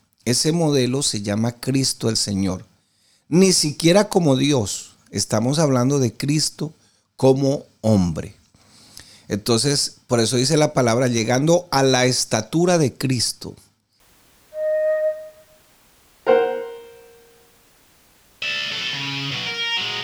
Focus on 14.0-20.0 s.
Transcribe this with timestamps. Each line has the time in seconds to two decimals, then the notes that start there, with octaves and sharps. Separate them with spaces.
14.53 D#5
16.27 A#4 C5 F#5
18.43 D5 E5
18.72 B2 A4
18.93 C#3
19.32 B2 F#3
19.46 A#4
19.77 F#3 G#3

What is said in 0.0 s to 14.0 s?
Ese modelo se llama Cristo el Señor. Ni siquiera como Dios. Estamos hablando de Cristo como hombre. Entonces, por eso dice la palabra, llegando a la estatura de Cristo,